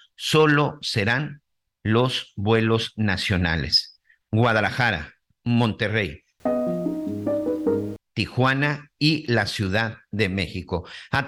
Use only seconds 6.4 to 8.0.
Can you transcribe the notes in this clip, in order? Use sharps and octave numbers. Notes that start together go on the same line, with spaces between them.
B3 D#5
F3
D#4
G#2
D#4 D5
D#4 B4
G#2 A#4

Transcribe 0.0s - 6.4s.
solo serán los vuelos nacionales. Guadalajara, Monterrey,